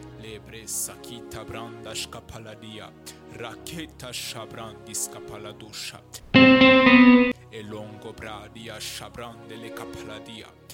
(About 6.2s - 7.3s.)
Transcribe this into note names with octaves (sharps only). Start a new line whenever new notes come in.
C4
C4
B3